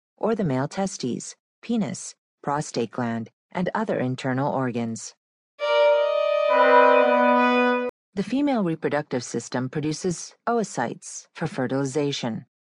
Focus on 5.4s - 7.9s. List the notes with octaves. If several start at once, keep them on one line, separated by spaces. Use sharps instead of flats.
A#4 D5
D5 D#5
C4 B4
B3
B4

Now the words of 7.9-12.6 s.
The female reproductive system produces oocytes for fertilization,